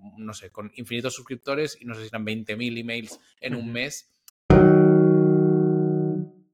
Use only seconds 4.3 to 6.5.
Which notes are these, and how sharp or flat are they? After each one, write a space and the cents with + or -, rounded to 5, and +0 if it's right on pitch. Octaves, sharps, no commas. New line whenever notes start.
D#3 +0 F#3 +10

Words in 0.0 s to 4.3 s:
no sé, con infinitos suscriptores y no sé si eran 20.000 emails en un mes